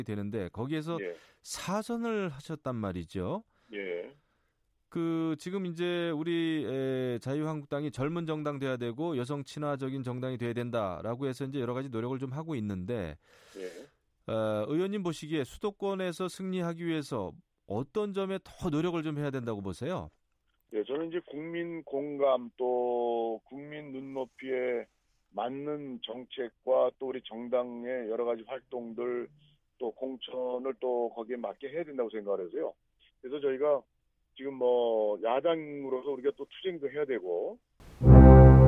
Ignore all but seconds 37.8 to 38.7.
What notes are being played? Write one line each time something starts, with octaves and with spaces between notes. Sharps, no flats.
C2 C3